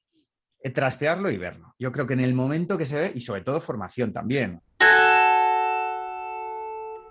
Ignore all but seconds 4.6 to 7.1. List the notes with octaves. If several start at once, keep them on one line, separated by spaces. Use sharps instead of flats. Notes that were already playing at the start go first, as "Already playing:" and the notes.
F#4 A4 G#5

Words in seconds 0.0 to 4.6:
eh, trastearlo y verlo. Yo creo que en el momento que se ve, y sobre todo formación también, o